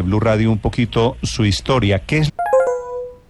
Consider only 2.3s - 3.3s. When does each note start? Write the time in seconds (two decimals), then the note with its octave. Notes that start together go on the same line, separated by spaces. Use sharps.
2.39 F5
2.46 G#5
2.53 C5
2.60 F5
2.67 B4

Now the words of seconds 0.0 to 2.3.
Blue Radio un poquito su historia. ¿Qué es